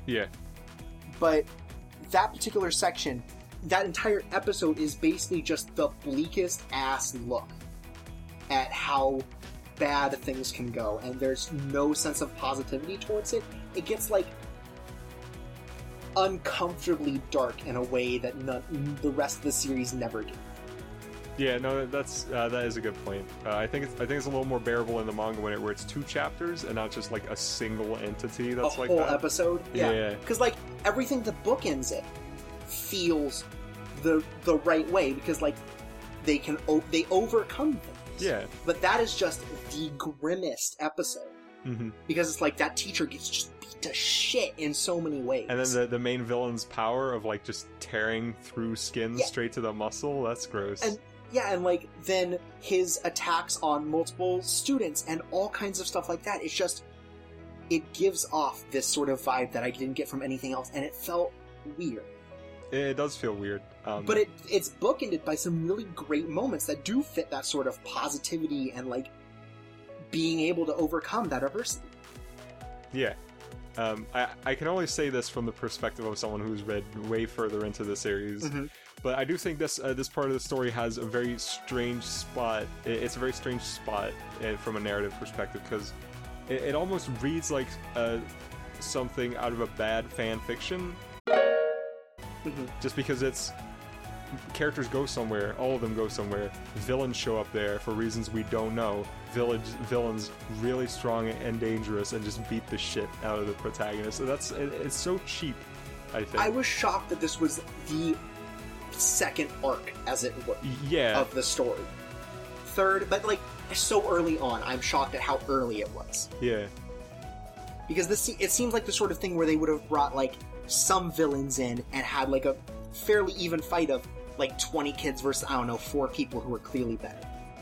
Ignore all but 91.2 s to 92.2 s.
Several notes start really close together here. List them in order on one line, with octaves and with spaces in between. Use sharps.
A#4 D#5 F#5 C#5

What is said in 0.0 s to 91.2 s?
Yeah. But that particular section, that entire episode is basically just the bleakest ass look at how bad things can go and there's no sense of positivity towards it. It gets like uncomfortably dark in a way that none, the rest of the series never did. Yeah, no, that's uh, that is a good point. Uh, I think it's, I think it's a little more bearable in the manga when it, where it's two chapters and not just like a single entity that's like a like whole that. episode. Yeah, Yeah. because like everything that bookends it feels the the right way because like they can o- they overcome Yeah. but that is just the grimmest episode hmm because it's like that teacher gets just beat to shit in so many ways. And then the the main villain's power of like just tearing through skin Yeah. straight to the muscle. That's gross. And- yeah, and like then his attacks on multiple students and all kinds of stuff like that. It's just it gives off this sort of vibe that I didn't get from anything else, and it felt weird. it does feel weird. Um, But it it's bookended by some really great moments that do fit that sort of positivity and like being able to overcome that adversity. Yeah. Um, I, I can only say this from the perspective of someone who's read way further into the series, Mhm. but I do think this uh, this part of the story has a very strange spot. It's a very strange spot uh, from a narrative perspective because it, it almost reads like uh, something out of a bad fan fiction,